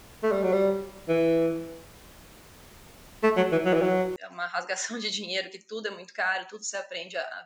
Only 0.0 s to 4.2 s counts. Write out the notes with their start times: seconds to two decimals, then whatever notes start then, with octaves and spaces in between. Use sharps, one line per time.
0.23 A3
0.32 G3
0.43 F#3
0.53 G3
1.09 E3
3.23 A3
3.37 F#3
3.52 E3
3.65 F#3
3.74 E3
3.82 F#3